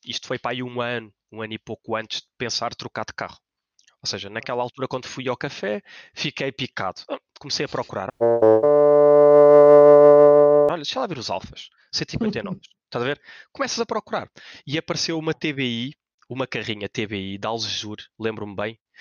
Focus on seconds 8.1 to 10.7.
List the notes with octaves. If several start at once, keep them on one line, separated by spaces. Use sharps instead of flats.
A#2
A2
D3